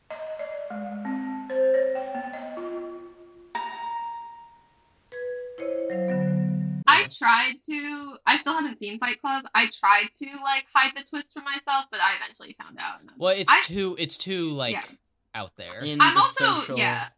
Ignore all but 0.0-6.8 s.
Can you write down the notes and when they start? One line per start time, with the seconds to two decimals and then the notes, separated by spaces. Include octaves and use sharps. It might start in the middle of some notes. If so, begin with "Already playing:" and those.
0.10 D#5
0.39 D5
0.70 G#3
1.05 C4
1.50 C5
1.74 C#5
1.95 G5
2.15 B3
2.33 D#5
2.57 F4
3.55 A#5
5.12 B4 G#6
5.58 E4 C5 C#5 D#5
5.90 F#3 C5 F5
6.08 D3 F#3 B3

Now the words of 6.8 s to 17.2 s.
I tried to. I still haven't seen Fight Club. I tried to like hide the twist from myself, but I eventually found out. and I was Well, it's I- too it's too like Yeah. out there. In I'm the also social, yeah.